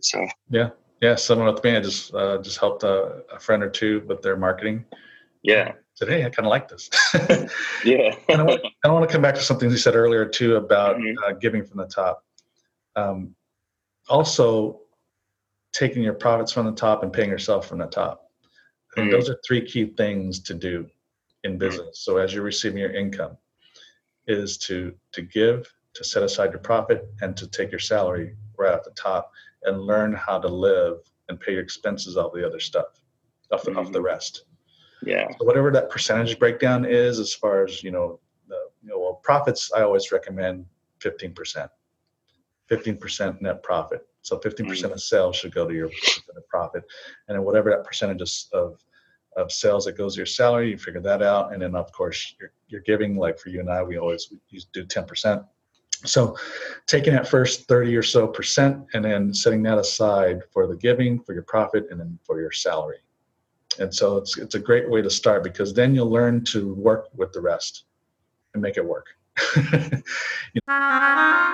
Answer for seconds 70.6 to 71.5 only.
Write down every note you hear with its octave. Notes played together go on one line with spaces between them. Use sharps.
C#4
C#4
C4
C#4
D#4
F4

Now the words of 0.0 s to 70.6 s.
So yeah Yeah. someone with me i just uh, just helped a, a friend or two with their marketing yeah. said hey i kind of like this Yeah. and I want, I want to come back to something you said earlier too about Mhm. uh, giving from the top. Um, also, taking your profits from the top and paying yourself from the top. Mhm. those are three key things to do in business. So as you're receiving your income, is to to give, to set aside your profit, and to take your salary right at the top and learn how to live and pay your expenses all the other stuff, off the, off the rest. yeah. So whatever that percentage breakdown is, as far as you know, the you know, well, profits, I always recommend fifteen percent, fifteen percent net profit. So fifteen percent mm. of sales should go to your profit, and then whatever that percentage of of sales that goes to your salary, you figure that out, and then of course you're you're giving. Like for you and I, we always we do ten percent. So taking that first 30 or so percent and then setting that aside for the giving, for your profit, and then for your salary and so it's it's a great way to start because then you'll learn to work with the rest and make it work you